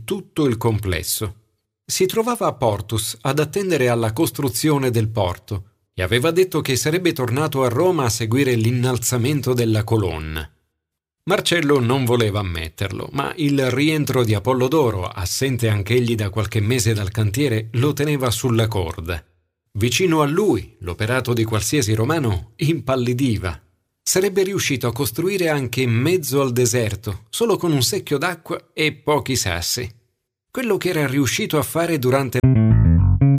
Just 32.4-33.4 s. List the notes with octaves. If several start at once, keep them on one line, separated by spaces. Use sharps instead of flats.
C3
A2
A1
E2
F#1
C#3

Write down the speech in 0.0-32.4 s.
tutto il complesso. Si trovava a Portus ad attendere alla costruzione del porto e aveva detto che sarebbe tornato a Roma a seguire l'innalzamento della colonna. Marcello non voleva ammetterlo, ma il rientro di Apollodoro, assente anch'egli da qualche mese dal cantiere, lo teneva sulla corda. Vicino a lui, l'operato di qualsiasi romano impallidiva. Sarebbe riuscito a costruire anche in mezzo al deserto, solo con un secchio d'acqua e pochi sassi. Quello che era riuscito a fare durante